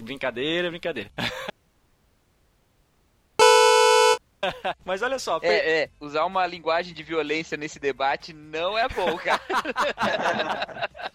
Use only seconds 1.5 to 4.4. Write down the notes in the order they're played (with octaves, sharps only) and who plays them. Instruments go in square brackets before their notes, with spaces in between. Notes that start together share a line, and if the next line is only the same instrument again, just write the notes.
[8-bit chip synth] A4 B4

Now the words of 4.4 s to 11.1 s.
Mas olha só. É, é, usar uma linguagem de violência nesse debate não é bom, cara.